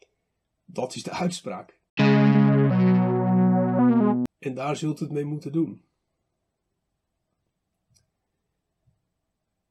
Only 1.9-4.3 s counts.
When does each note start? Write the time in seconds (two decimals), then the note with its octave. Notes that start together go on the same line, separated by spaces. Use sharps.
1.99 C#3 G#3
2.35 G#3
2.70 B2 F#3
3.79 B3
3.90 A#3
4.00 G#3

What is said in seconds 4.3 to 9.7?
En daar zult u het mee moeten doen.